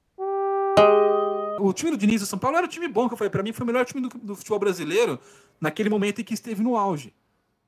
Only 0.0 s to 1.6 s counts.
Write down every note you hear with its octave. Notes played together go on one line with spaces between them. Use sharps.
G4
G#3 D#5